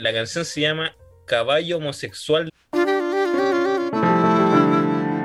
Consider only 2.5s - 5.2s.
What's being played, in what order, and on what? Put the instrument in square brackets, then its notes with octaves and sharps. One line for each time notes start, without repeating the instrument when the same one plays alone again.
[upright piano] D4 [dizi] F4
[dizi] G4
F4
G4
F4
[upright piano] C#4
[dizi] G4
F4
G4
F4
[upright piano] A3 [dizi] E4
[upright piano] F3
G3
A3
G3
D3